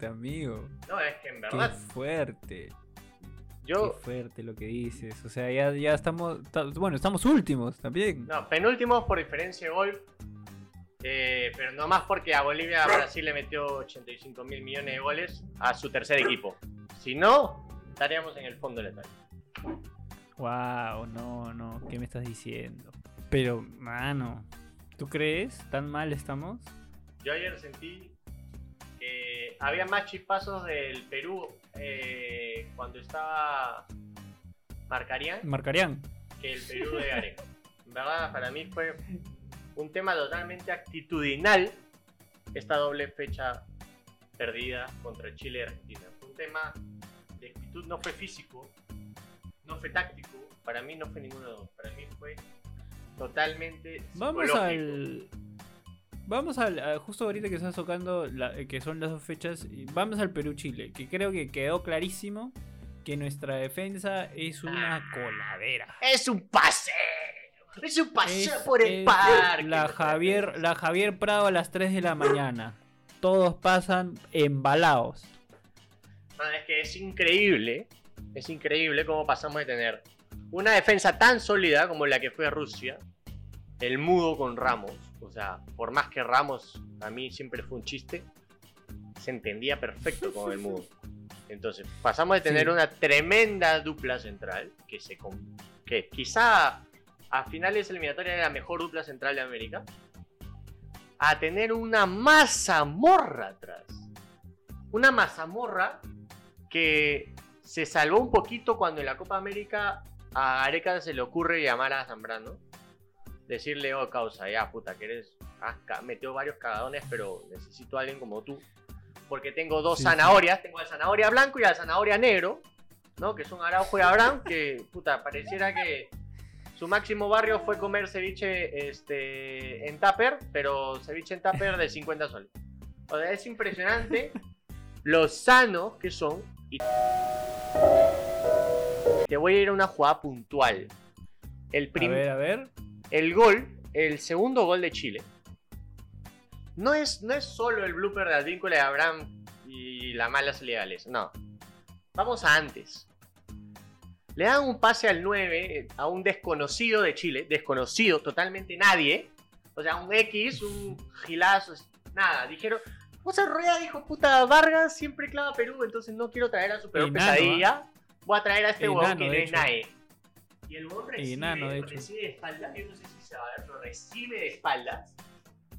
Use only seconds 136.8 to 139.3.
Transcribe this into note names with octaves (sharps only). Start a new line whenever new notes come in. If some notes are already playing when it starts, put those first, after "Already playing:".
Already playing: D#5 F#5
D#5
C#5 E5
B4 D#5
A#4 C#5